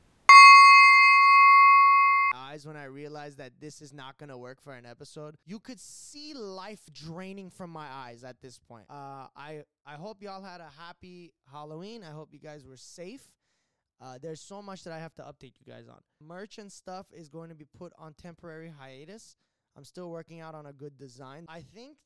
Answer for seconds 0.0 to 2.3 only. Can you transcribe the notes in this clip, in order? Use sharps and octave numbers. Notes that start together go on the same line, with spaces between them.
C#6 C7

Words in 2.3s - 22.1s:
eyes when I realized that this is not going to work for an episode? You could see life draining from my eyes at this point. Uh, I I hope y'all had a happy Halloween. I hope you guys were safe. Uh, there's so much that I have to update you guys on. Merch and stuff is going to be put on temporary hiatus. I'm still working out on a good design. I think